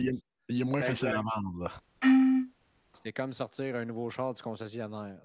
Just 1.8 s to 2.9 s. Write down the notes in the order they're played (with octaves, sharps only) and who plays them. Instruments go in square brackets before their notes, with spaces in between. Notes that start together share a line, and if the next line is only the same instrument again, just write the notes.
[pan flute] C4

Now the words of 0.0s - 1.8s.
Il, est moins facile à vendre.